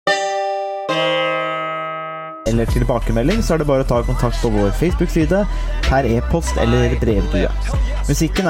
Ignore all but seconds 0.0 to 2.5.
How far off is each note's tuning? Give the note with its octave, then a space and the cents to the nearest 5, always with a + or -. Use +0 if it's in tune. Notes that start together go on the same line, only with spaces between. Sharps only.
G4 +0 D5 +20
D#3 +40 C5 +0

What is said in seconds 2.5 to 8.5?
eller tilbakemelding, så er det bare å ta kontakt på vår Facebook-side, per e-post eller brevdue. Musikken